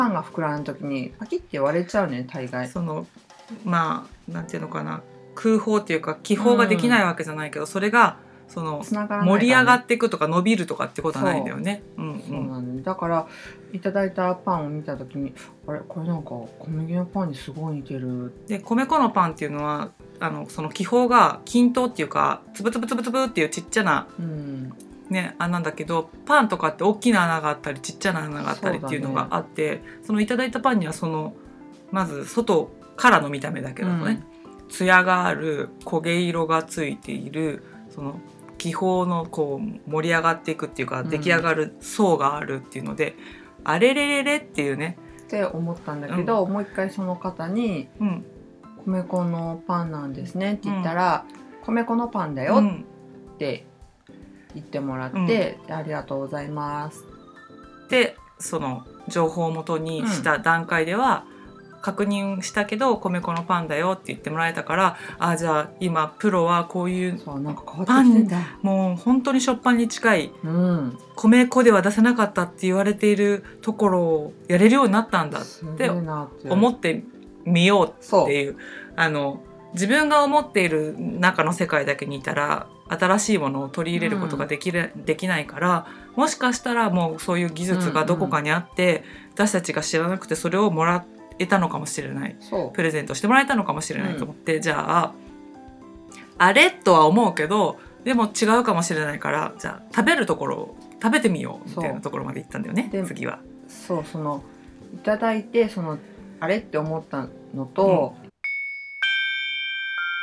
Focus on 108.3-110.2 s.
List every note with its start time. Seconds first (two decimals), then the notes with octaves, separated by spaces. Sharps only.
108.44 C#7
109.02 G6 D7 G7
109.98 F6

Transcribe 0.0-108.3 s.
パンが膨らむ時にパキッて割れちゃうね大概。そのまあなんていうのかな。空砲っていうか気泡ができないわけじゃないけど、それがその盛り上がっていくとか伸びるとかってことはないんだよね。う。んそううんなんだだからいただいたパンを見た時にあれ？これなんか小麦のパンにすごい似てる。で米粉のパンっていうのはあのその気泡が均等っていうかつぶつぶつぶつぶっていうちっちゃなうん。ねあなんだけどパンとかって大きな穴があったりちっちゃな穴があったりっていうのがあってそ,、のいただいたパンにはそのまず外からの見た目だけだとね、艶がある焦げ色がついているその気泡のこう盛り上がっていくっていうかうん。出来上がる層があるっていうので、あれれれれっていうね、って思ったんだけど、もう一回その方にうん「米粉のパンなんですね」って言ったら「米粉のパンだよ」うん、って言ってもらって「ありがとうございます。でその情報をもとにした段階では、確認したけど米粉のパンだよって言ってもらえたからあじゃあ今プロはこういう」そうなんか変わってきてんだ。もう本当に食パンに近いうん。米粉では出せなかったって言われているところをやれるようになったんだって思ってみようっていう。あの自分が思っている中の世界だけにいたら新しいものを取り入れることができる、できないからもしかしたらもうそういう技術がどこかにあって、私たちが知らなくてそれをもらえたのかもしれない。プレゼントしてもらえたのかもしれないと思って、じゃああれとは思うけどでも違うかもしれないからじゃあ食べるところを食べてみようみたいなところまで行ったんだよねで次は。そうそのいただいてそのあれって思ったのと、